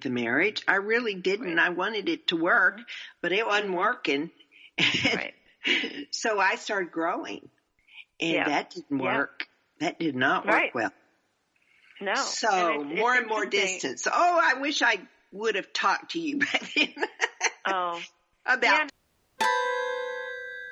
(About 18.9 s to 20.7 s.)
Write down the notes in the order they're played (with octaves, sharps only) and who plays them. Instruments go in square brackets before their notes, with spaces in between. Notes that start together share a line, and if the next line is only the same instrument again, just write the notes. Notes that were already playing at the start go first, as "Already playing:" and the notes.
[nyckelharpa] B4 C5 [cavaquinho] A5 B5 [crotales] G6 G#6 B6